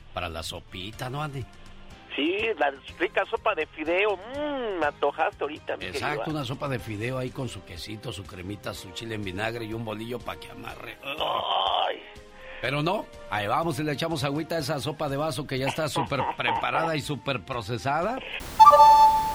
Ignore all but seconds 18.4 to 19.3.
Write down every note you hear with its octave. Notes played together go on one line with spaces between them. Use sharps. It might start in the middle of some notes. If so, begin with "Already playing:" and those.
A5
D6
D5
A5